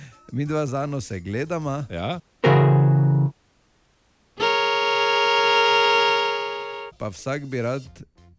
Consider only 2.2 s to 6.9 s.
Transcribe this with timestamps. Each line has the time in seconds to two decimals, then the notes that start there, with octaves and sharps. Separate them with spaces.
2.44 C#3 E3 F#4 G#4 A#4 C5
4.38 G#4 A#4 C#5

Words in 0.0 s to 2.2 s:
Mi dva z Ano se gledamo, ja?